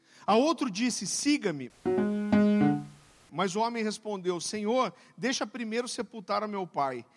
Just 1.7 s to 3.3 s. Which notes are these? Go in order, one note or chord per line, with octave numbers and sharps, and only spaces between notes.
F#3
G#3
G#3
D3